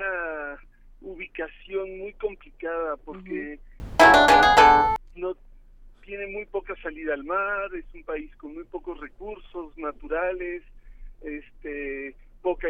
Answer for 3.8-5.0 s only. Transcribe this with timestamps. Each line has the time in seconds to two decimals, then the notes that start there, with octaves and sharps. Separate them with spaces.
3.99 C#3 F#3 A3 E4
4.14 D4
4.28 C#3 G#3 B3 D4
4.43 G#4
4.57 D3 G#3 B3 A4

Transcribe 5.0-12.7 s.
no tiene muy poca salida al mar, es un país con muy pocos recursos naturales, este, poca